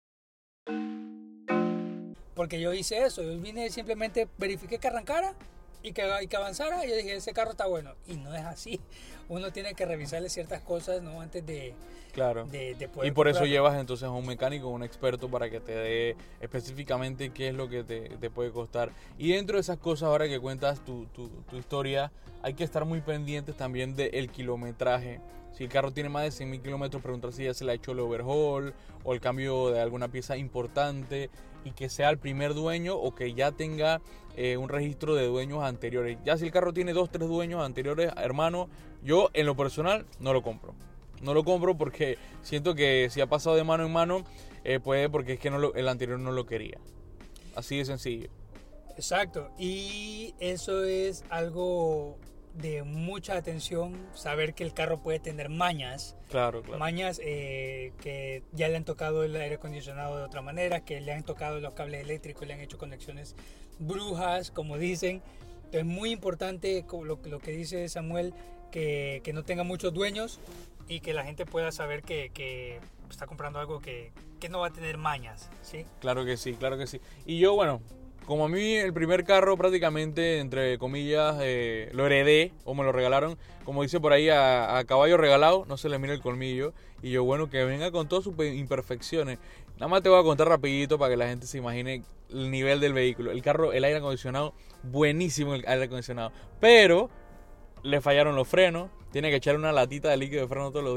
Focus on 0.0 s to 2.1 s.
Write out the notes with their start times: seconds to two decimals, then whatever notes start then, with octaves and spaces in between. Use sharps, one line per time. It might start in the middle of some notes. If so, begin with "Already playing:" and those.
0.67 A3 D#4 A#4
1.48 F3 A3 D4 F4 C5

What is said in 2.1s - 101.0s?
porque yo hice eso, yo vine simplemente, verifiqué que arrancara y que, y que avanzara, y yo dije, ese carro está bueno, y no es así, uno tiene que revisarle ciertas cosas, ¿no? Antes de, Claro. de, de poder Y por eso comprarlo. llevas entonces a un mecánico, un experto para que te dé específicamente qué es lo que te, te puede costar. Y dentro de esas cosas, ahora que cuentas tu, tu, tu historia, hay que estar muy pendientes también del kilometraje. Si el carro tiene más de 100.000 kilómetros, preguntar si ya se le ha hecho el overhaul o el cambio de alguna pieza importante y que sea el primer dueño o que ya tenga eh, un registro de dueños anteriores. Ya si el carro tiene dos, tres dueños anteriores, hermano, yo en lo personal no lo compro. No lo compro porque siento que si ha pasado de mano en mano, eh, puede porque es que no lo- el anterior no lo quería. Así de sencillo. Exacto, y eso es algo de mucha atención saber que el carro puede tener mañas. Claro, claro. Mañas eh, que ya le han tocado el aire acondicionado de otra manera, que le han tocado los cables eléctricos, le han hecho conexiones brujas, como dicen. Entonces, muy importante lo, lo que dice Samuel, que, que, no tenga muchos dueños y que la gente pueda saber que, que está comprando algo que, que, no va a tener mañas, ¿sí? Claro que sí, claro que sí. Y yo, bueno, como a mí el primer carro prácticamente, entre comillas, eh, lo heredé o me lo regalaron, como dice por ahí, a, caballo regalado, no se le mira el colmillo. Y yo, bueno, que venga con todas sus imperfecciones. Nada más te voy a contar rapidito para que la gente se imagine el nivel del vehículo. El carro, el aire acondicionado, buenísimo el aire acondicionado. Pero le fallaron los frenos, tiene que echar una latita de líquido de freno todos los